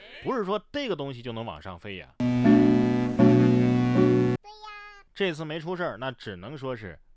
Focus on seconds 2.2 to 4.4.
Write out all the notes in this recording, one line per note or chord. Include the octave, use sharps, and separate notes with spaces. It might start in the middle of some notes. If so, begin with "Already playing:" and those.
Already playing: B2
F#3 A3 D4 F#4
B2 F#3 A3 D4 F#4
F#3 A3 D4 F#4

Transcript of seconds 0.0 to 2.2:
不是说这个东西就能往上飞呀。